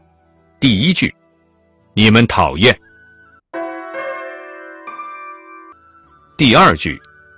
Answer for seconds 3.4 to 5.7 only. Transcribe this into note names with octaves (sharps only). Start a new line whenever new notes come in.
E4 F#4 C5
C5 D5
D6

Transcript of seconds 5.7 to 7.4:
第二句